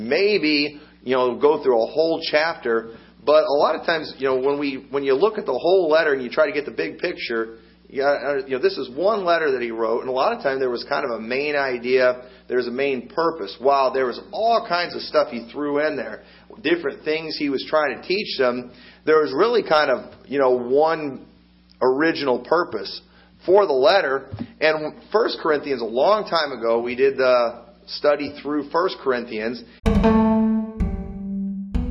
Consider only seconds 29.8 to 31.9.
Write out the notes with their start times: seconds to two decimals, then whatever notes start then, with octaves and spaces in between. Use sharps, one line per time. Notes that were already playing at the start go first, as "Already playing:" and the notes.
29.86 A3
29.95 G3
30.03 A3
30.80 G3
31.74 B3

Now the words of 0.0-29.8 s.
Maybe, you know, go through a whole chapter, but a lot of times, you know, when we when you look at the whole letter and you try to get the big picture, you uh, know, this is one letter that he wrote, and a lot of time there was kind of a main idea, there's a main purpose. While there was all kinds of stuff he threw in there, different things he was trying to teach them, there was really kind of, you know, one original purpose for the letter. And First Corinthians, a long time ago, we did the study through First Corinthians.